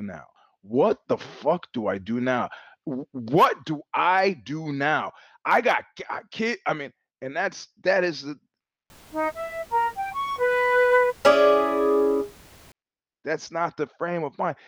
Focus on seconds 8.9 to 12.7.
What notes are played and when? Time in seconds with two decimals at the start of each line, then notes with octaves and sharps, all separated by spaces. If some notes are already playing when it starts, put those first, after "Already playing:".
9.13 D#4
9.35 E5
9.70 A#4
9.96 G5
10.14 C#6
10.39 B4
11.25 C#4 E4 G#4 D5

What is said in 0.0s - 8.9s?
now? What the fuck do I do now? What do I do now? I got kid. I mean, and that's that is the